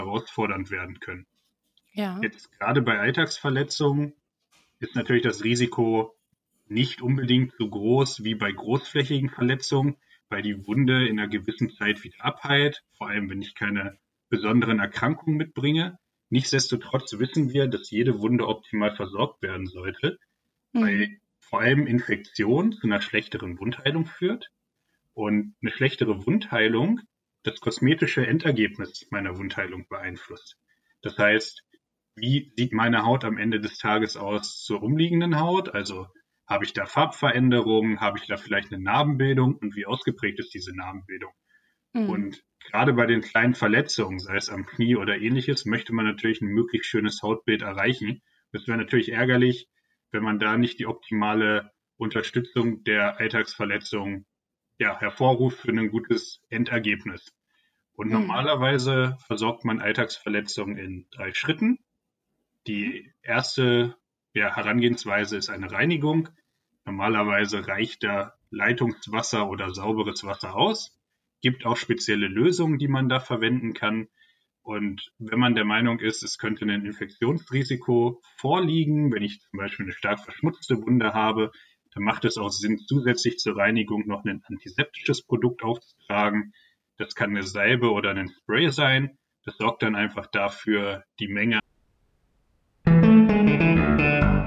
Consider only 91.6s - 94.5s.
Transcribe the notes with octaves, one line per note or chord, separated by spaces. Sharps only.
E3
A3
G#3
D3
E3
D2
D3
G1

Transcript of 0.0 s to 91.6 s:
herausfordernd werden können. Ja. Jetzt gerade bei Alltagsverletzungen ist natürlich das Risiko nicht unbedingt so groß wie bei großflächigen Verletzungen, weil die Wunde in einer gewissen Zeit wieder abheilt, vor allem wenn ich keine besonderen Erkrankungen mitbringe. Nichtsdestotrotz wissen wir, dass jede Wunde optimal versorgt werden sollte, mhm. weil vor allem Infektion zu einer schlechteren Wundheilung führt und eine schlechtere Wundheilung das kosmetische Endergebnis meiner Wundheilung beeinflusst. Das heißt, wie sieht meine Haut am Ende des Tages aus zur umliegenden Haut? Also habe ich da Farbveränderungen? Habe ich da vielleicht eine Narbenbildung? Und wie ausgeprägt ist diese Narbenbildung? Mhm. Und gerade bei den kleinen Verletzungen, sei es am Knie oder ähnliches, möchte man natürlich ein möglichst schönes Hautbild erreichen. Das wäre natürlich ärgerlich, wenn man da nicht die optimale Unterstützung der Alltagsverletzung ja, hervorruft für ein gutes Endergebnis. Und mhm. normalerweise versorgt man Alltagsverletzungen in drei Schritten. Die erste ja, Herangehensweise ist eine Reinigung. Normalerweise reicht da Leitungswasser oder sauberes Wasser aus. Gibt auch spezielle Lösungen, die man da verwenden kann. Und wenn man der Meinung ist, es könnte ein Infektionsrisiko vorliegen, wenn ich zum Beispiel eine stark verschmutzte Wunde habe, dann macht es auch Sinn, zusätzlich zur Reinigung noch ein antiseptisches Produkt aufzutragen. Das kann eine Salbe oder ein Spray sein. Das sorgt dann einfach dafür, die Menge